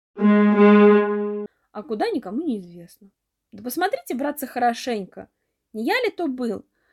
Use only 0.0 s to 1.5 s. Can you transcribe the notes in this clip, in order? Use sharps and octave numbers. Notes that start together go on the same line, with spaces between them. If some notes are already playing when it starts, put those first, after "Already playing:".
G#3
G#3